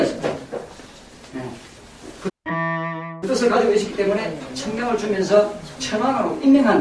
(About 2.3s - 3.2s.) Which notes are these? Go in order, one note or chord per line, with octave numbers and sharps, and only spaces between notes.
E3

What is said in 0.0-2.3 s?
있습니다. 네.